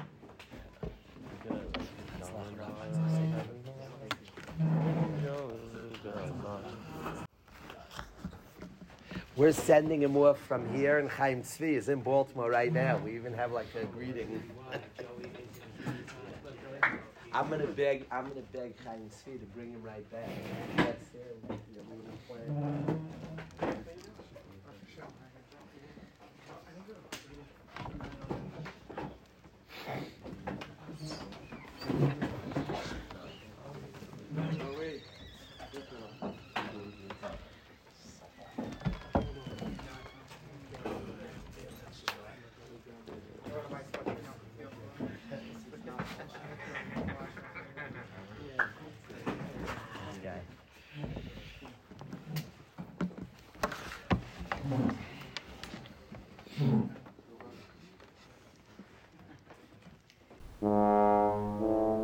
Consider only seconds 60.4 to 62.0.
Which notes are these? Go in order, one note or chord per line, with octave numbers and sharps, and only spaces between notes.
G#2
A2